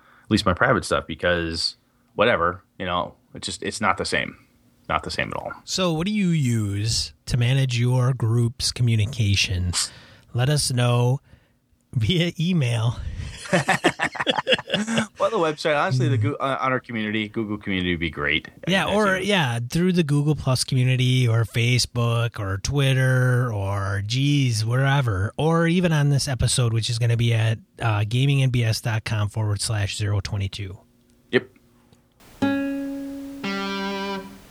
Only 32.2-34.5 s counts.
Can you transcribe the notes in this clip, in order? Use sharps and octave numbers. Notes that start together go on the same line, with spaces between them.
C#4
G3